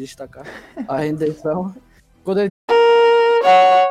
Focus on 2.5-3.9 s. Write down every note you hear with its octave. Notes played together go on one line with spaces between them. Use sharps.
A#4
C#5 F#5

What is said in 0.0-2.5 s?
de destacar, a redenção. Quando ele